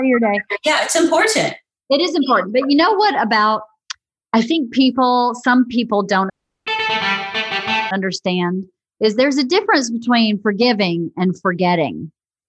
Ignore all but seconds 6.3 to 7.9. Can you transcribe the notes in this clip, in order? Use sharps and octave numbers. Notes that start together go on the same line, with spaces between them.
A4
A4
A3
G3
A3
G3
A3